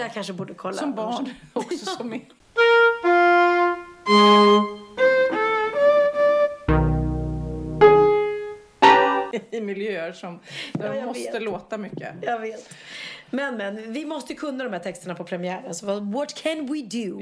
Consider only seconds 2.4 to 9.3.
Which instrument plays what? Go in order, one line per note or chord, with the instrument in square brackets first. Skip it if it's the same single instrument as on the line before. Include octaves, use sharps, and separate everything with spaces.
[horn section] A#4
F4
[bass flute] G#3 [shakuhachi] G#4 [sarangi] C6
[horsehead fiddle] C5
A4
D5
D5
[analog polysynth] B1 D#3
[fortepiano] G#4
[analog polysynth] C#4 G4 B4 [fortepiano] A5 A#5